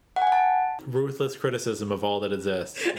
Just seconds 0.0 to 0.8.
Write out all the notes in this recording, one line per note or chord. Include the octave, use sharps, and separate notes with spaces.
F#5
G#5
F#5
A5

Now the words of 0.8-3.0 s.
ruthless criticism of all that exists. You